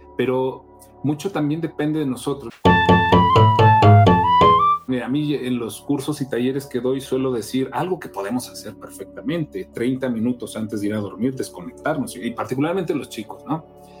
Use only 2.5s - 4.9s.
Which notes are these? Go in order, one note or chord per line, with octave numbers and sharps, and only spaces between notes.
F2 A5
F2 A5
F2 B5
C6
A2 B5
A2 A5
G#2 F5
F2 A5
B5
E2 C6
D6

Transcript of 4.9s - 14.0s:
Mira, a mí en los cursos y talleres que doy suelo decir algo que podemos hacer perfectamente, 30 minutos antes de ir a dormir, desconectarnos, y particularmente los chicos, ¿no?